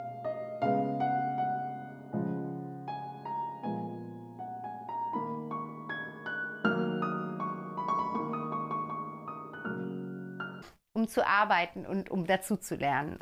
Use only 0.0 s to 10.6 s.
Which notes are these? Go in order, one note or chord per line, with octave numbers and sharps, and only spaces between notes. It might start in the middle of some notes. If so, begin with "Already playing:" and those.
Already playing: B2 F5
D#5
C#3 G#3 B3 F5
F#5
F#5
C#3 F3 G#3
G#5
A#5
A#2 F3 G#3 B3 G#5
F#5
G#5
A#5
D#3 A#3 B5
C#6
G#6
F#6
D#3 F#3 A#3 F6
D#6
C#6
B5
C#6
B5
D#3 A#3 C#6
D#6
C#6
C#6
C#6
D#6
F#6
C#3 F#3 A#3 F6
F6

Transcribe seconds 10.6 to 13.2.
um zu arbeiten und um dazu zu lernen.